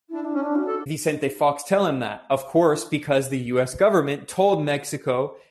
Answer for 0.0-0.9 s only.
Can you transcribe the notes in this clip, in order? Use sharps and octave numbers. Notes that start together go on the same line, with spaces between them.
D4 E4
D4
C#4
D4
F#4
A4